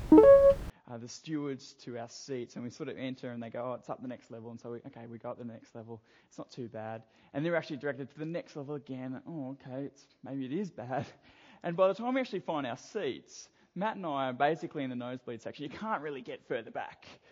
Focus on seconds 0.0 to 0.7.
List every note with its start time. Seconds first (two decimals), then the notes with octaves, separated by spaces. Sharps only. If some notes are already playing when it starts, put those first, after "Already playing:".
0.12 D#4
0.18 A4
0.23 C#5